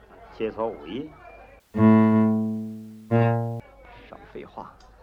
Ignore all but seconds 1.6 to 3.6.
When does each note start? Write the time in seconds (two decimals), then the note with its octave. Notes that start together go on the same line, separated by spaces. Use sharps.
1.76 A2
3.11 A#2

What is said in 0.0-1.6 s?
切磋武艺？